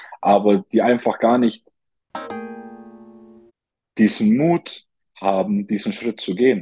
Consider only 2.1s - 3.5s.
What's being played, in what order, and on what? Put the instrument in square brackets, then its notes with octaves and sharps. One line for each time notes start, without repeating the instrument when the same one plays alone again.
[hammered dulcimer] A#2 [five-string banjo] C4 C#4 D#4
[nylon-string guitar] A3 G5 [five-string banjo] G#4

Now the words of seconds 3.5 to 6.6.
diesen Mut haben, diesen Schritt zu gehen.